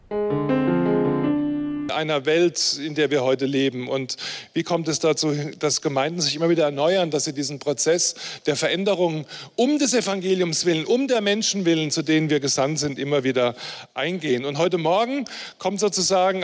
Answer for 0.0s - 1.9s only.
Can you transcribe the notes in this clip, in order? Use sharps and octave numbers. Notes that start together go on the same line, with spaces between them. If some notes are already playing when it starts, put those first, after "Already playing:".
G#3
D3
C4
F3
G#3
D3
D4